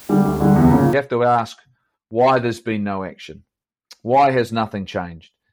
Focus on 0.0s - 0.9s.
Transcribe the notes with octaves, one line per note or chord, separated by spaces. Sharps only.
D3 G3
D2
D3 G3
E2
C#3 F3 A#3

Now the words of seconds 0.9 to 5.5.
have to ask why there's been no action. Why has nothing changed?